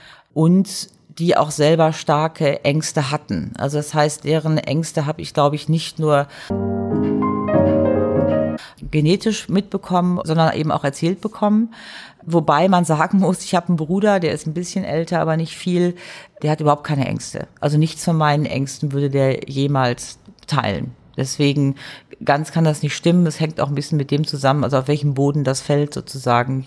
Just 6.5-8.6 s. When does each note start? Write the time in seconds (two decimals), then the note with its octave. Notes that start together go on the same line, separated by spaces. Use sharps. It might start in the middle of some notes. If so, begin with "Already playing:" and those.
Already playing: G2 G3 A#3
6.90 C3 D#3 G#3
7.22 C6
7.48 D#5
7.53 G2 D#3 G3 A#3 C#5
7.69 C#5
7.85 C5
7.95 G#4
8.05 C5
8.16 G2 D#3 A#3 C#5
8.31 D#5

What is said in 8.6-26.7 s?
genetisch mitbekommen, sondern eben auch erzählt bekommen. Wobei man sagen muss, ich habe einen Bruder, der ist ein bisschen älter, aber nicht viel, der hat überhaupt keine Ängste. Also nichts von meinen Ängsten würde der jemals teilen. Deswegen ganz kann das nicht stimmen. Es hängt auch ein bisschen mit dem zusammen, also auf welchem Boden das fällt sozusagen.